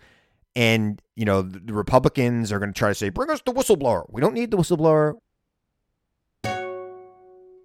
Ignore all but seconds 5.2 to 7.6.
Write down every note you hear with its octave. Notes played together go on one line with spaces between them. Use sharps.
F#4 C#5